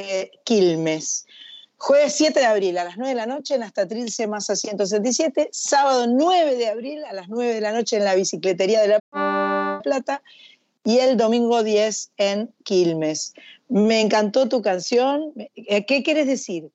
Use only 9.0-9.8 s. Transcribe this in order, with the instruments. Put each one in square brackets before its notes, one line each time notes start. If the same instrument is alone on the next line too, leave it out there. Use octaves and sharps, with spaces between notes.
[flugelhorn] G3 [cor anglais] D4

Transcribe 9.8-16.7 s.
Plata y el domingo 10 en Quilmes. Me encantó tu canción. Eh, ¿Qué quieres decir?